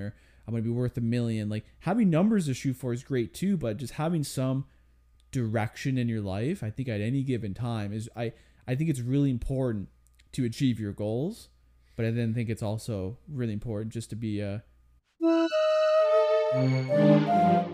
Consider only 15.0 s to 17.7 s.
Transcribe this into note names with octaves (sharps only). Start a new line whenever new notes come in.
E4 E6 F#6
D#5
A4
C3 C#7
D#3 G#3 D4 D5
G2 F3 F5